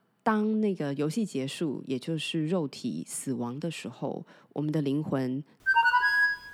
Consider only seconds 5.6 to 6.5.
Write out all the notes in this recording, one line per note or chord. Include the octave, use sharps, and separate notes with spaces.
G6
A#5
F#6
B5
G#6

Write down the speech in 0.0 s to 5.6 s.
当那个游戏结束，也就是肉体死亡的时候，我们的灵魂